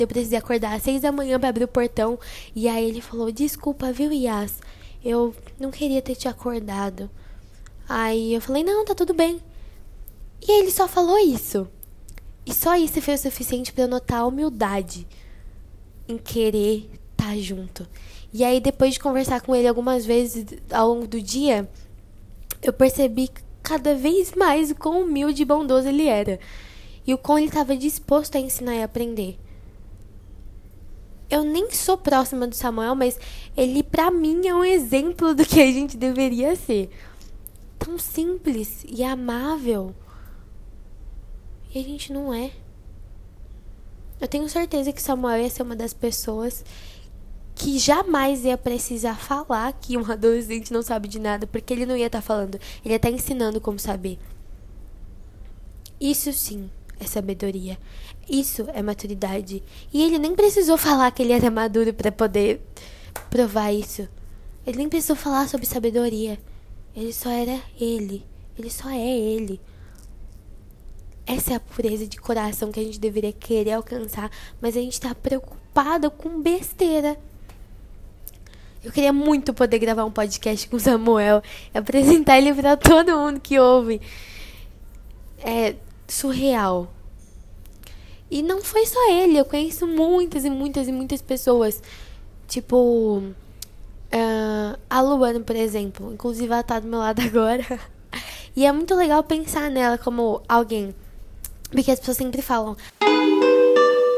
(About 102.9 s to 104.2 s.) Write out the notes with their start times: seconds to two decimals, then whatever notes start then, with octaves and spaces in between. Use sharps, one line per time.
103.01 G#4
103.07 D#4 B4
103.24 G4
103.41 B4 C5
103.59 B4
103.76 B4 D5
103.93 B4